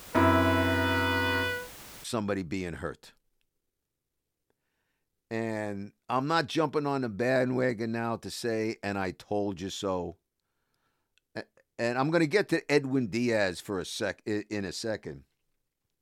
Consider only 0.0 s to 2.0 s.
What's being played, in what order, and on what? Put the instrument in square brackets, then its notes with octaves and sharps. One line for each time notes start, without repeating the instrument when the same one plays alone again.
[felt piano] F#2 C4 E4 [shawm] B4